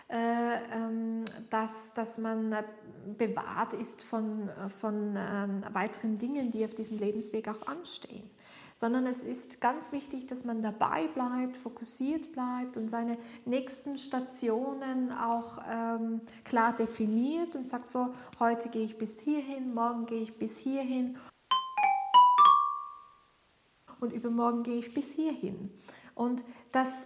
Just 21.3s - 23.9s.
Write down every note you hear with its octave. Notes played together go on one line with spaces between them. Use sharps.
C6
G#5
G5
B5
D6
C#6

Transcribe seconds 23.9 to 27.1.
und übermorgen gehe ich bis hierhin. Und das